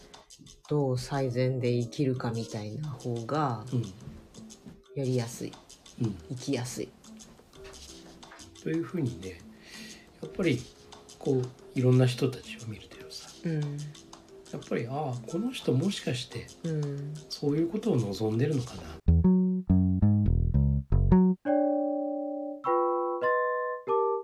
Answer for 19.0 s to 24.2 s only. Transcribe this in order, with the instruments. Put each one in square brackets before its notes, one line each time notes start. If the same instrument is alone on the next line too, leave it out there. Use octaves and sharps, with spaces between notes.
[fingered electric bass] E2
F#3
F#2
G#2
E1
C#2
F#1
F#3
[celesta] D4 C#5 D5 G5
F4 B4 G5 B5 C#6 E6
B4 D#5 C6 A6
G4 A#4 A5 D6